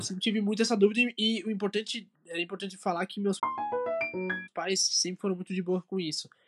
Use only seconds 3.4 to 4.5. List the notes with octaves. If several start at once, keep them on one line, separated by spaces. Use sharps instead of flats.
C6
G#5
B4
E5
D7
F#3
G#6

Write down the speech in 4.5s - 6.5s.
pais sempre foram muito de boa com isso.